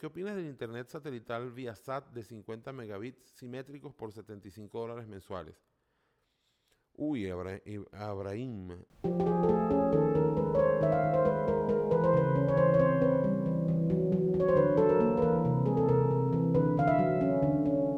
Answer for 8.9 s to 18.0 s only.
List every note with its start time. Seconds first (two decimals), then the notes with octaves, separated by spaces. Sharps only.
9.04 F3 G4
9.20 G4
9.26 F3 G#4
9.43 A4
9.49 A3 G#4
9.71 C#4 G#4
9.93 D#3 A4
10.15 D#3 A#4
10.37 G#3 B4
10.55 C#5
10.59 G#3 C5
10.81 D#3 E5
10.92 F5
11.04 D#3
11.14 C5
11.25 G#3 B4
11.48 G#3 A#4
11.69 G#3 A#4
11.91 E3 B4
12.04 C5
12.13 C#3 B4
12.36 C#4
12.48 C#5
12.57 E3 C5
12.74 C#5
12.79 C4 C5
13.01 C4 B4
13.24 G3
13.46 E3
13.68 E3
13.90 F#3
14.12 F#3
14.34 F#3
14.40 C#5
14.48 C5
14.56 D3 B4
14.78 F#3 A4
14.89 A#4
15.00 A#3
15.17 B4
15.22 E3 A#4
15.45 C3
15.66 G#3 G#4
15.77 A4
15.88 C3 A#4
16.11 C3
16.33 E3
16.55 D3 B4
16.77 D3 F5
16.88 E5
16.99 F#3
17.21 C#4
17.43 D3
17.66 C#4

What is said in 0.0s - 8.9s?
¿qué opinas del internet satelital vía SAT de 50 megabits simétricos por 75 dólares mensuales? Uy, Ib- Abraham,